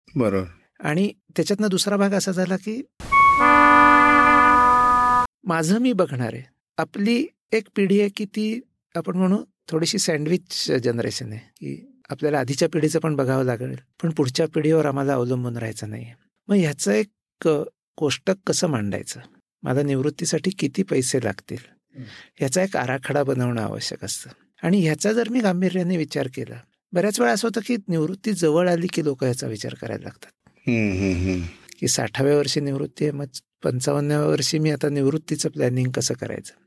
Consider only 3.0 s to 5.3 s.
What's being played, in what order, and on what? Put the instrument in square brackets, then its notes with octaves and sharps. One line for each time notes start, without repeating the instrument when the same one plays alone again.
[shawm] C#6
[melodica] B3 [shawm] D4